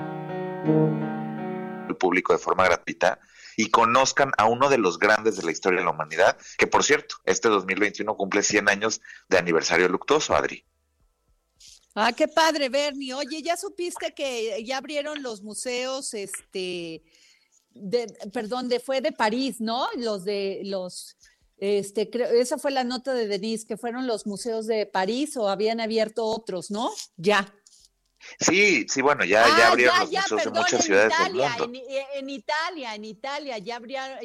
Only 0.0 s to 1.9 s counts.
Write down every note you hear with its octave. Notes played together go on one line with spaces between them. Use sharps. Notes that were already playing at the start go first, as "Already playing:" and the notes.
Already playing: D#3 F#3
F#3
D#3 A3
D#3
F#3